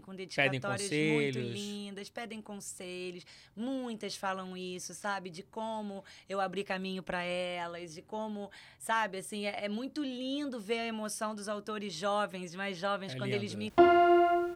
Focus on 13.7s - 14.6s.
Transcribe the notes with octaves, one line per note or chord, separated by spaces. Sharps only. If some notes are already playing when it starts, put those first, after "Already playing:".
F4